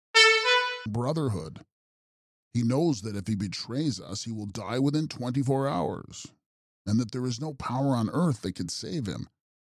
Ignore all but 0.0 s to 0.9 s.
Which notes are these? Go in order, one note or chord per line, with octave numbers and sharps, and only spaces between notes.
A4
B4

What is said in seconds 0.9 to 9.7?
brotherhood. He knows that if he betrays us, he will die within 24 hours, and that there is no power on earth that could save him.